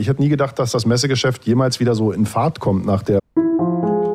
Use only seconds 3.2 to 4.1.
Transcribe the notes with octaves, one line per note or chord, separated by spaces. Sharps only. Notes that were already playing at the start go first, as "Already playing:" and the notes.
E4
F3
G#3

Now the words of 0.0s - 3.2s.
Ich hätte nie gedacht, dass das Messegeschäft jemals wieder so in Fahrt kommt nach der